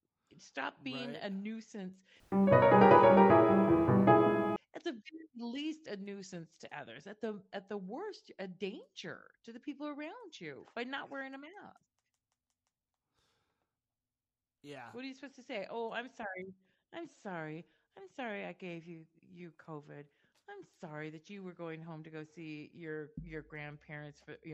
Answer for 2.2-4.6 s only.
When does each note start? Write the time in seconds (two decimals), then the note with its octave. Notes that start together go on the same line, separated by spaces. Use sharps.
2.32 G3
2.47 C#5
2.51 B2 B4 D#5
2.62 A#4 C#5
2.71 G3 G#4 B4
2.81 G4 A#4
2.91 A#2 G#4 B4
3.03 A#4 C#5
3.10 G3
3.17 G4 A#4
3.29 A#2 E4 G#4
3.49 G3
3.68 E2
3.88 B2 G3
4.07 A#2 E4 G#4
4.26 G#3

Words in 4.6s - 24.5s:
At the very least, a nuisance to others. At the at the worst, a danger to the people around you by not wearing a mask. Yeah. What are you supposed to say? Oh, I'm sorry. I'm sorry. I'm sorry I gave you you COVID. I'm sorry that you were going home to go see your your grandparents for you